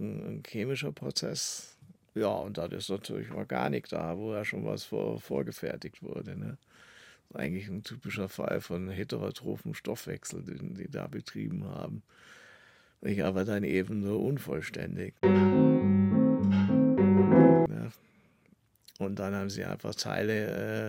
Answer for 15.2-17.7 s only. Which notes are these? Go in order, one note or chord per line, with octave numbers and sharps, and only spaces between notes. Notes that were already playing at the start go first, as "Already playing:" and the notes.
G2 F#3
D#3 A3 C4
G2
D#3 A3 C4
G2
D#3 A3 C4
G2 F#3
F#3
D#3 E3 A3 C4
F#3